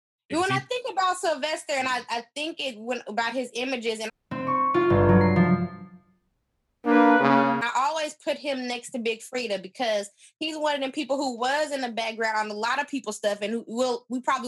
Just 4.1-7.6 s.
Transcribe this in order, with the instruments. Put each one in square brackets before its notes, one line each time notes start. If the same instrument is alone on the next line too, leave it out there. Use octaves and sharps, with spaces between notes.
[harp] C4
C#6
F4
G1
F#3
C7
F3
[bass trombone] A#3 [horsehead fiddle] D4 B4
[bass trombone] C#3 [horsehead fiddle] A#3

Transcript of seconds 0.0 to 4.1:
When I think about Sylvester, and I, I think it when, about his images, and